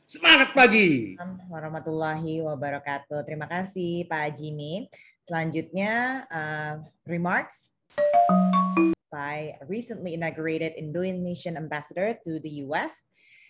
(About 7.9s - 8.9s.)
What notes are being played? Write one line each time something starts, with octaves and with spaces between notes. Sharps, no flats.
D5
F5
F#3
C#6
E4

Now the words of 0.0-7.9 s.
Semangat pagi. Warahmatullahi wabarakatuh. Terima kasih Pak Jimmy. Selanjutnya uh, remarks